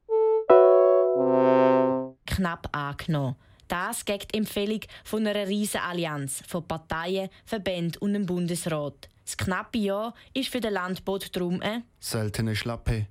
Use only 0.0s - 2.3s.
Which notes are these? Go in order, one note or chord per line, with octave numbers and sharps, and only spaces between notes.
A4
F#4 B4 C#5 E5
C3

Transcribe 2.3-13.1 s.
knapp angenommen. Das gegen die Empfehlung von einer riesen Allianz von Parteien, Verbänden und dem Bundesrat. Das knappe Ja ist für den Landbot drum eine seltene Schlappe